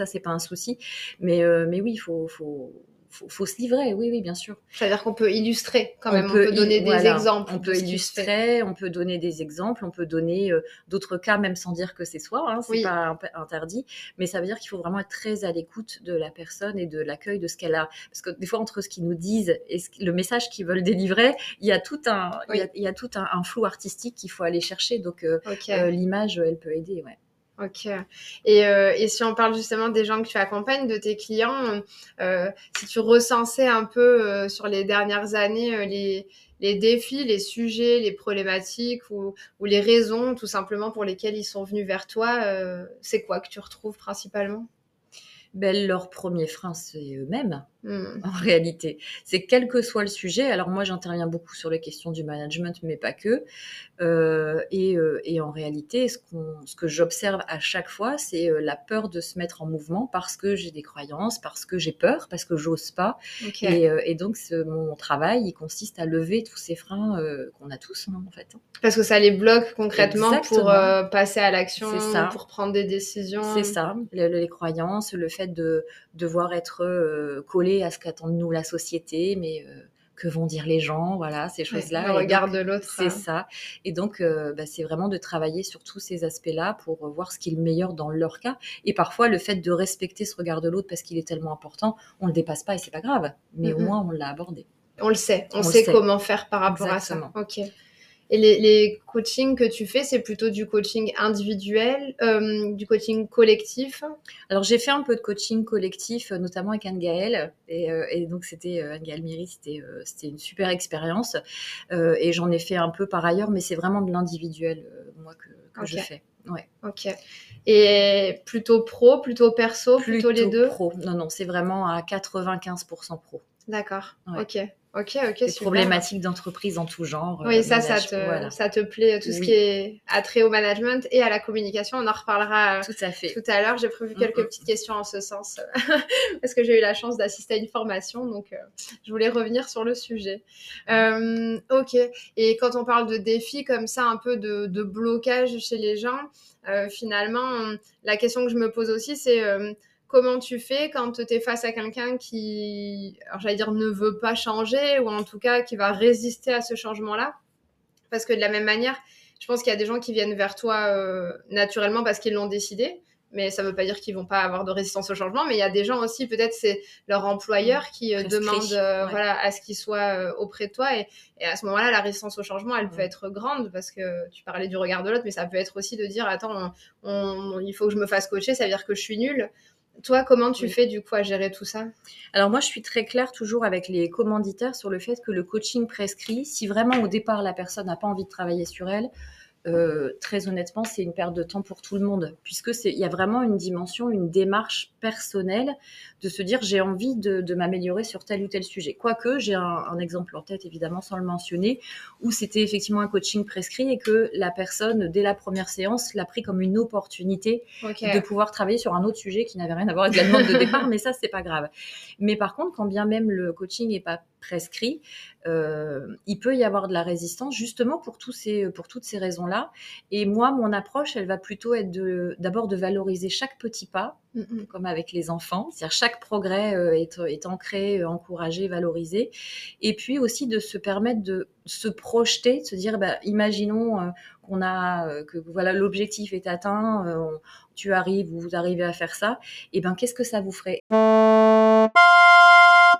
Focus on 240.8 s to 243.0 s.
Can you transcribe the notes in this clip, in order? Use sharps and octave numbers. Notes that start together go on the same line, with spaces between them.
A3
F5 C6